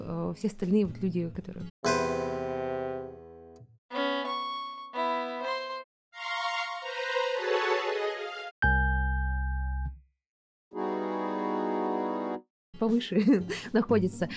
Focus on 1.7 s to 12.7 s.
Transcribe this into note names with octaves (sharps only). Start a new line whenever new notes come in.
E2 C3 B4 C5
B3 C#4
C#6
B3 E4
C5 C6
F5 A#5 C6 C#6
B4 C5 A#5
F#4 G#4 A4 B4 C#5 A5
G#4 D#5
F5
C2 G#5 G6
G3 B3 D#4 E4 F#4 G#4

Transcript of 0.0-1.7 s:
э, все остальные вот люди, которые